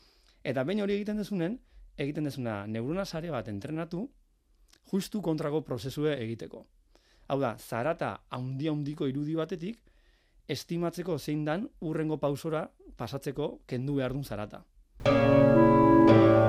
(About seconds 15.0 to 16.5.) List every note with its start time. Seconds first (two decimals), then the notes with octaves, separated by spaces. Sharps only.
15.06 A#2 C#3 A#3 C#4 D5
15.52 E4
16.08 A2 G3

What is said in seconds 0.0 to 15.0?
Eta bain hori egiten dezunen, egiten dezuna neurona sare bat entrenatu, justu kontrago prozesue egiteko. Hau da, zarata haundi handiko irudi batetik, estimatzeko zein dan urrengo pausora pasatzeko kendu behar duen zarata.